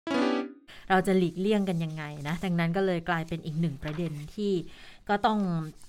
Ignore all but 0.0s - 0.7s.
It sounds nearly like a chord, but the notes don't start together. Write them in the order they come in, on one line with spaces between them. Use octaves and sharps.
E4 C#4 B3 D4 G4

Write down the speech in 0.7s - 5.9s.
เราจะหลีกเลี่ยงกันยังไงนะดังนั้นก็เลยกลายเป็นอีกหนึ่งประเด็นที่ก็ต้อง